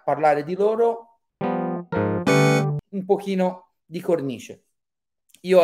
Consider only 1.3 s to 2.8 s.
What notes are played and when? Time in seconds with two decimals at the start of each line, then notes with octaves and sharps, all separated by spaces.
1.41 F3 G3 B3
1.92 G#2 F3 A#4
2.27 D3 G3 A3 C#4 G4 B4 C#7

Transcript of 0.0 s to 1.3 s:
parlare di loro,